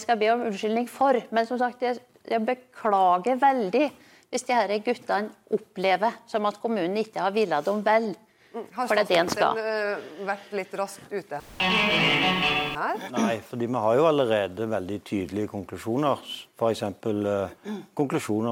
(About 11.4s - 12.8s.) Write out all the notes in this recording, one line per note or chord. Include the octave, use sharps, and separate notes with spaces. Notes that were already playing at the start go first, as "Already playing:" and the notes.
F#3
A3
G#3
E3
C#3
D3
F#3
D3